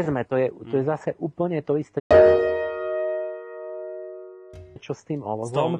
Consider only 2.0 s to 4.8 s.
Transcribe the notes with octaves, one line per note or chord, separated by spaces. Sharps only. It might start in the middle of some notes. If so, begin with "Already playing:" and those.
F#4 A#4 D#5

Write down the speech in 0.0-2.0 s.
sme? To je, to je hm. zase úplne to isté,